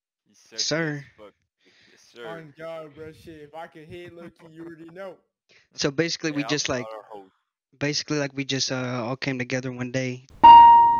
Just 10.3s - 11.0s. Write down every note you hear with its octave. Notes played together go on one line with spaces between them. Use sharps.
A#5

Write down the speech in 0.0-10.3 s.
Sir. Yes, On God, bro. Shit, if I could hit Loki, you already know. So basically, we just I'm like basically like we just uh all came together one day.